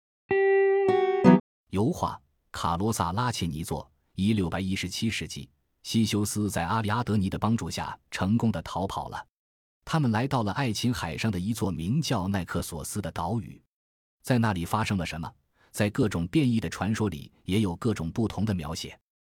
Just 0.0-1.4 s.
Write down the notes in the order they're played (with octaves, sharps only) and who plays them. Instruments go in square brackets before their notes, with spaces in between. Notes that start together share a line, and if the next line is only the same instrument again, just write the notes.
[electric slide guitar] G4
[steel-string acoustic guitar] F#4
E3 F#3 B3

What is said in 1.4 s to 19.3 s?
油画卡罗萨拉切尼作，一六百一十七世纪，西修斯在阿里阿德尼的帮助下成功的逃跑了。他们来到了爱琴海上的一座名叫奈克索斯的岛屿，在那里发生了什么？在各种变异的传说里，也有各种不同的描写。